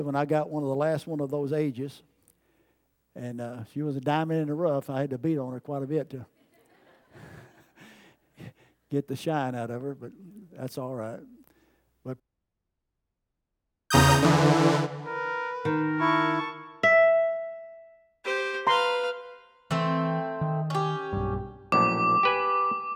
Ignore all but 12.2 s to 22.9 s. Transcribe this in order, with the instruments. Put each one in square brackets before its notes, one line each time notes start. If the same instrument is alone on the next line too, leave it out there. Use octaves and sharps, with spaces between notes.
[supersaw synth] E2 C#3 A#5 D#6 G6
D3 E3
[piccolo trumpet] A#4 [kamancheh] B4
[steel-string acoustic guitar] D#3 [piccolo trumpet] A#4
[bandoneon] E4 [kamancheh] A5 C#6
[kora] E5
[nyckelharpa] G4 C5
[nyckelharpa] B4 F5 [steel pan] A#5 C6
[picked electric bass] E3 [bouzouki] A3 C4
[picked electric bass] D#3
[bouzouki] C#4 G4
[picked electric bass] B1 G2
[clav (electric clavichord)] A#1 F#2 A2 [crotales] D6
[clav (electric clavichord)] G4 B4 G#5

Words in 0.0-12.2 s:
one. I got one of the last one of those ages. And uh, she was a diamond in the rough. I had to beat on her quite a bit to get the shine out of her, but that's all right. But